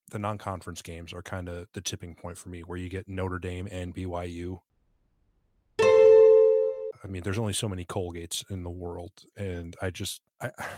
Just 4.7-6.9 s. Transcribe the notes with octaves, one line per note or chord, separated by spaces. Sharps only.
A4 C5